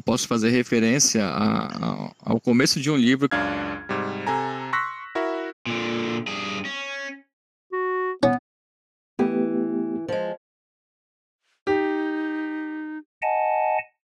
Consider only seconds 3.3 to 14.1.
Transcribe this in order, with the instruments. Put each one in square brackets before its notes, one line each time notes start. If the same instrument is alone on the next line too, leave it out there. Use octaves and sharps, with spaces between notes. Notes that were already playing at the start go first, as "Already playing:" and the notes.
[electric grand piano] C#2 F#2 D4 F5 F6 G#6
G#2 C3 G3
C3 A4 G#5 A#5
C6 C#6 E6 F#6 A#6 B6
E4 F#4 A#4 E5
[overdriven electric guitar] A#2 D3
G2 G#4
C#4
[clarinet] F#4
[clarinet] B3 [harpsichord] C#4
[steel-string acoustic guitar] E3 [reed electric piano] A3 B3 G4
[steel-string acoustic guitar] F3 G#3
[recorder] D#4 [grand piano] G4
[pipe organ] D#5 F#5 G#5 A5